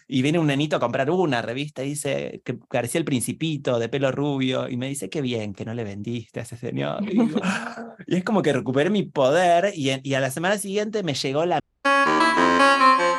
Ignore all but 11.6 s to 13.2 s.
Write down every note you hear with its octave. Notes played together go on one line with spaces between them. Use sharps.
C#4
D#2
E4
F2
C#4
C4
F3